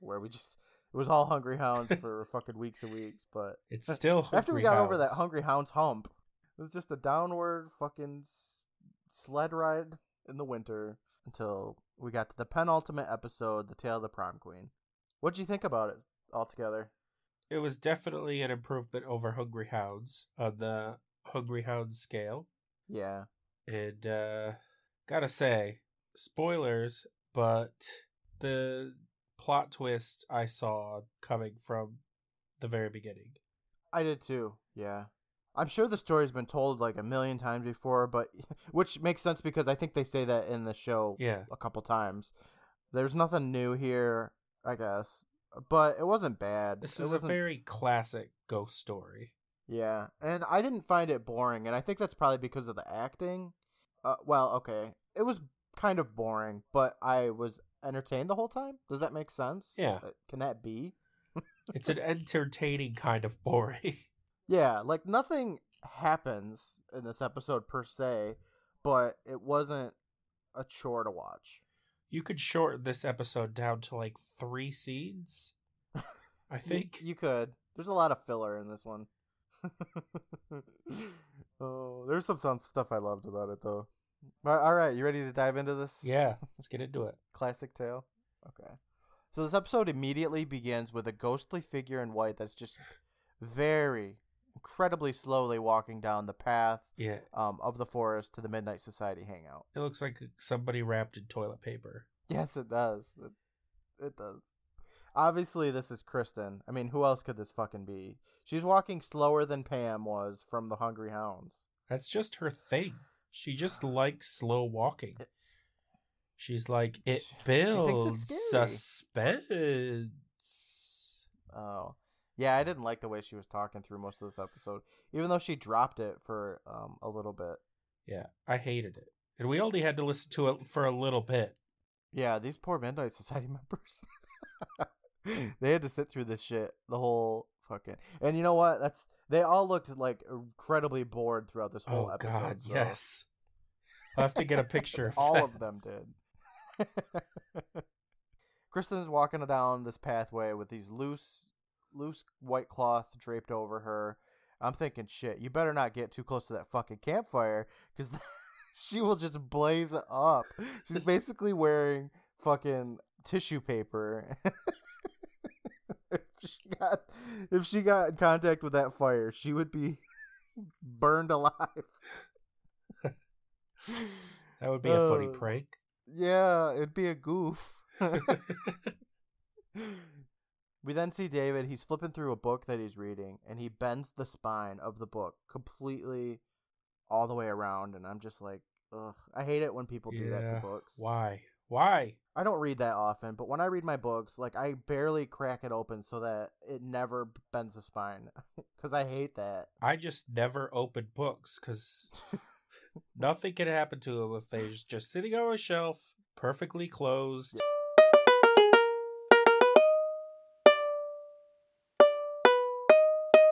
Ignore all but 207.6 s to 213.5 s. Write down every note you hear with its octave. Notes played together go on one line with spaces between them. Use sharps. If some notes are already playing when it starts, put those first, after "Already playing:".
Already playing: D5
D#5
D5
B4
A#4
G#4
A#4
A#4
A#4
B4
D#5
D5
D5
B4
D#5
D#5